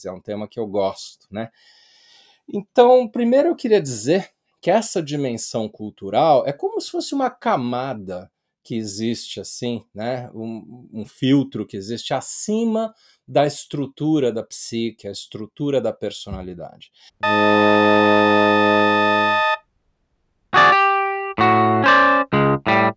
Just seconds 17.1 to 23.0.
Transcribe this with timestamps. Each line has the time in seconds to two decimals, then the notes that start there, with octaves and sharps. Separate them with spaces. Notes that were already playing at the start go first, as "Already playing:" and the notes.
17.23 G#2 D#5 A5
20.54 F#4 G#4 D5
20.72 G4
21.38 A2 F#4
21.84 C#4 C5 D5
22.33 C#2 G#3
22.67 A2 G3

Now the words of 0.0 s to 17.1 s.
É um tema que eu gosto, né? Então, primeiro eu queria dizer que essa dimensão cultural é como se fosse uma camada que existe assim, né? Um, um, filtro que existe acima da estrutura da psique, a estrutura da personalidade.